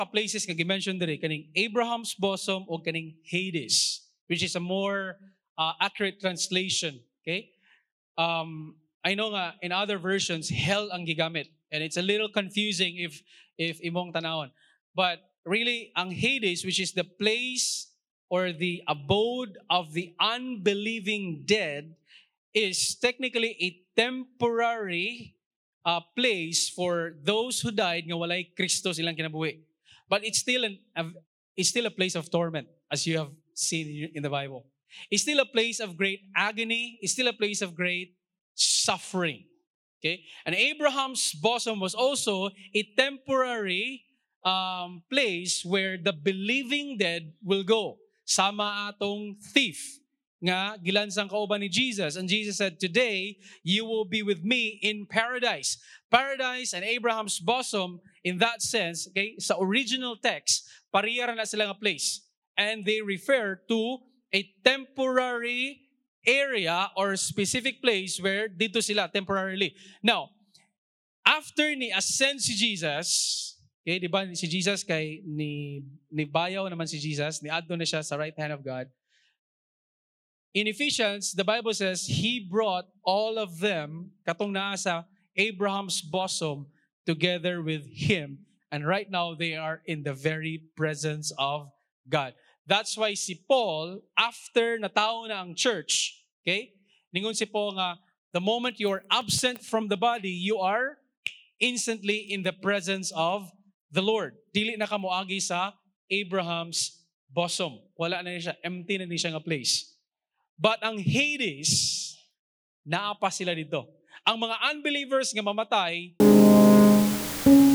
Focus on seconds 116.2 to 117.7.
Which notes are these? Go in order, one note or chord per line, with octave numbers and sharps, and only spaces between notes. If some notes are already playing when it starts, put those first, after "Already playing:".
Already playing: C3 D#3 G#3 D4
C#4